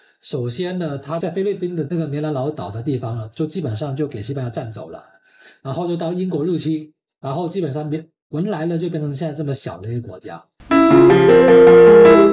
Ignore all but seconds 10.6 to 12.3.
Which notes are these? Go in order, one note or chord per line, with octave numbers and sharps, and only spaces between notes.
C#4 E4
C#3 F4
F3 G4
C4 A#4
C5
F3 A#4
F3
G#3
E4
G4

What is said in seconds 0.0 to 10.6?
首先呢，它在菲律宾的那个棉兰老岛的地方呢，就基本上就给西班牙占走了，然后就到英国入侵，然后基本上变文莱呢就变成现在这么小的一个国家，